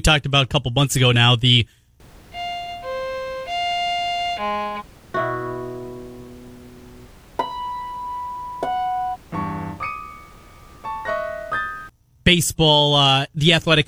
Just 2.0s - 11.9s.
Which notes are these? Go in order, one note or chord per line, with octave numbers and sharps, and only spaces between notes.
F5
C5
F5
G#3
B2 E4 F#4
B5
F#5
E2 G2 C#6
D6 D#6 C#7 D#7
A5 C#6
D#5 E5 C#6 F#6 A#6
D#6 G6 A6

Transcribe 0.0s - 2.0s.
talked about a couple months ago now the